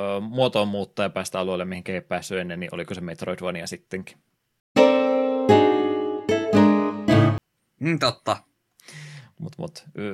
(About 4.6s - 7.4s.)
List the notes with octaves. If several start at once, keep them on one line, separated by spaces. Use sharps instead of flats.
C4 A4 A#4 C5 D5
D4 D#4 F#4 G#4
E4 A4
G#3 D4 A#4
A2 C#3 D#4 E4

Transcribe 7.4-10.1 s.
Mm, totta. Mutta mut,